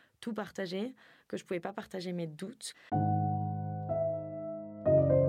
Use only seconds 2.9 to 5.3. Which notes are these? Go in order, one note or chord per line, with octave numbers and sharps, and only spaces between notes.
G#2 D#3 F#5
E5
F#2 C#3 E3 D#5
D5
C5